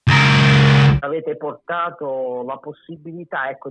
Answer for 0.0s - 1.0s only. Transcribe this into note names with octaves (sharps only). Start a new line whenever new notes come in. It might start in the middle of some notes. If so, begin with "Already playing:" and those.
C#2 A#4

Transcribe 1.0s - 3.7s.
avete portato la possibilità ecco,